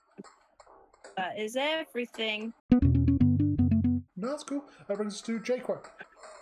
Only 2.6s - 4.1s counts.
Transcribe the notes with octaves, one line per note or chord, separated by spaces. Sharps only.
B3
E2 B2 C#4
C#4
C#4
G2 D3 B3
D4
F#2 C#3 B3
A3
B3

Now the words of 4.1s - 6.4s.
No, that's cool. That brings us to Jaquo.